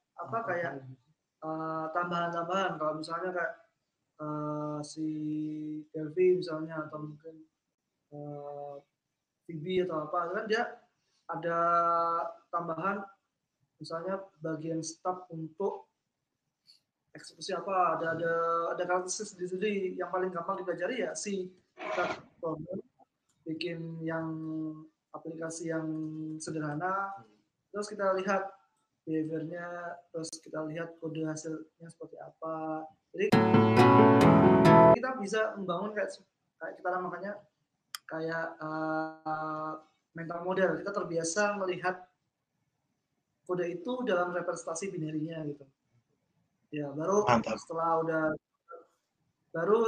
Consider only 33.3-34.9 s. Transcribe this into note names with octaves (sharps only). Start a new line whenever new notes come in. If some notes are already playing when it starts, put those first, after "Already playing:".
A2 F#3
A2
B2 C#4 F#4 B4
A3
E2 G#3
F#3
B2 E3 A3 E4